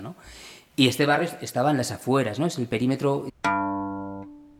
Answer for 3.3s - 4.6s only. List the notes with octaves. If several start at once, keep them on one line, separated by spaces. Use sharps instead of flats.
G2